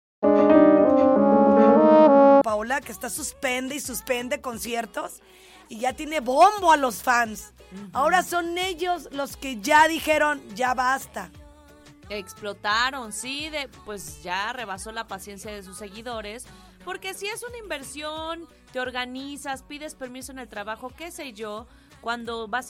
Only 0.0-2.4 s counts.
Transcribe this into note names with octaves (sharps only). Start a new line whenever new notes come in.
G#3 D4
D4
D#4
G3 D4
D#4
C4 D4
D4
G#3 C#4
A3
G#3
A3
A#3
D#4
C#4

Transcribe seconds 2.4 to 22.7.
Paola, que está suspende y suspende conciertos y ya tiene bombo a los fans. Ahora son ellos los que ya dijeron, ya basta. Explotaron, sí, de, pues ya rebasó la paciencia de sus seguidores. Porque si es una inversión, te organizas, pides permiso en el trabajo, qué sé yo, cuando vas